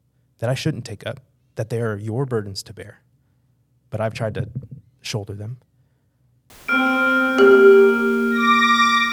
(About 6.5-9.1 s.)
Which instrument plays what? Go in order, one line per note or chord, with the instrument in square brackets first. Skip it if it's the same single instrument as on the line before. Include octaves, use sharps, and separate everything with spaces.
[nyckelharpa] C4 [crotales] F6 D7
[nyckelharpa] A#3 [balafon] G4
[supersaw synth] D6 A#6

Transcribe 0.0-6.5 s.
that I shouldn't take up? That they are your burdens to bear, but I've tried to shoulder them.